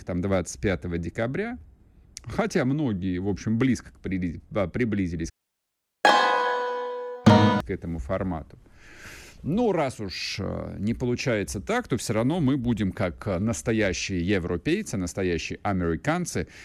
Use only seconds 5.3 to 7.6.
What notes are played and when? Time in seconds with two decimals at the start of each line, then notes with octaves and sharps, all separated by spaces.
6.05 B3 C5 G#5
7.26 G#2 A#3 B3 D#4